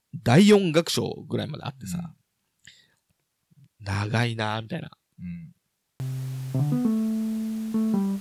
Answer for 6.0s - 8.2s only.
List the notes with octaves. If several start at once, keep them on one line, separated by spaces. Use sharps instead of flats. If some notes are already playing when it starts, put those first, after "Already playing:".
Already playing: C3
C3
D3
B3
A3
A3
G3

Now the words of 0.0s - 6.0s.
第四楽章ぐらいまであってさ、長いなーみたいな。うん。